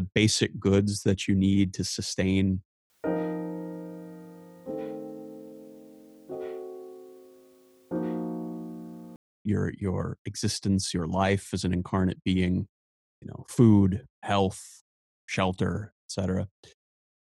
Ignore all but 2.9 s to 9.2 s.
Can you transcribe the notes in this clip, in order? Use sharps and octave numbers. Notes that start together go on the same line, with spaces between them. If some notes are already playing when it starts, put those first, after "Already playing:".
F3 C4 D#4 A#4 D#5
D#3 A3 C4
C4 F#4 A4 D#5
F3 A#3 D#4 F#4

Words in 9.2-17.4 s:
your your existence, your life as an incarnate being, you know, food, health, shelter, etc.